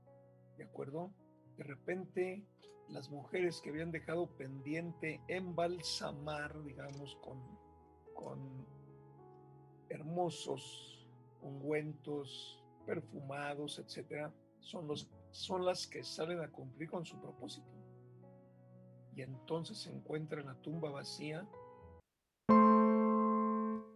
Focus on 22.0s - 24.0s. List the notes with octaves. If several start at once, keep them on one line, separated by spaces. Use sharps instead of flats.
A3 C5 C6